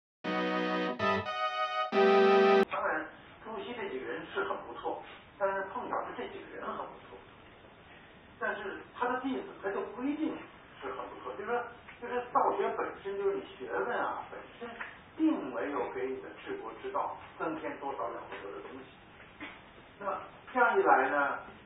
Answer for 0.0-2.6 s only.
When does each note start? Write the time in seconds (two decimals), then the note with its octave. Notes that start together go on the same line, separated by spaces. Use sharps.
0.24 F#3 B3 D#4
0.99 G2 A4 D#5 E5 B5
1.26 D#5 F#5
1.92 G3 A3 B3 G4 D#5 E5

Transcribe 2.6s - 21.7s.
当然朱熹这几个人是很不错，但是碰巧是这几个人很不错，但是他的弟子他就不一定是很不错。就是说，就是道学本身就是你学问啊本身。并没有给你的治国之道增添多少了不得的东西。那么这样一来呢，